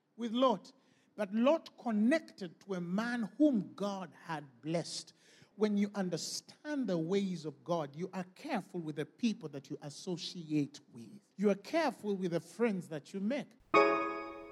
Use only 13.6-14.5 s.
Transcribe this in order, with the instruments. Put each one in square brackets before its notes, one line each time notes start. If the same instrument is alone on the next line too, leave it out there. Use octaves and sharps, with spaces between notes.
[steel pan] E4 G#4 C#5 C#6 D#6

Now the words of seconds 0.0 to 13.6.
with Lot, but Lot connected to a man whom God had blessed when you understand the ways of God, you are careful with the people that you associate with. You are careful with the friends that you make.